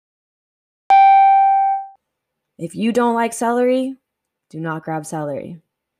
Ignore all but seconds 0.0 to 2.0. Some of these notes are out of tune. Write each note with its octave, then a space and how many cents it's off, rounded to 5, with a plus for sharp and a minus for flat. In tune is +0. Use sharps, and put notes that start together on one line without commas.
G5 +0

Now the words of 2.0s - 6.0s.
If you don't like celery, do not grab celery.